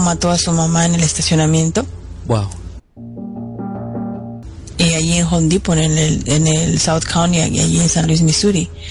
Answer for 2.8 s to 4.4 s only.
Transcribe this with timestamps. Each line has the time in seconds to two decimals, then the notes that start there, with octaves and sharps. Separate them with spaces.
2.96 A#1
3.16 A#2 G3
3.35 A#1
3.55 A#2 G3
3.75 A#1
3.94 A#2 G3
4.13 A#1